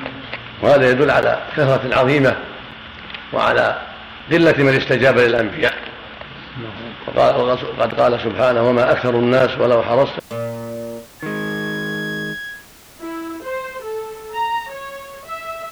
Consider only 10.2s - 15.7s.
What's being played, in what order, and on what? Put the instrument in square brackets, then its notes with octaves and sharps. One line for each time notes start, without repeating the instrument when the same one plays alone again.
[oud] A#2
[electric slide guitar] D#3 G#3 [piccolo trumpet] G#6
[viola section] E4
C5
A4
A#5
C#5
E5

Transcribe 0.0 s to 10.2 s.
وهذا يدل على كثرة عظيمة وعلى قلة من استجاب للأنبياء. وقال قد قال سبحانه وما أكثر الناس ولو حرصت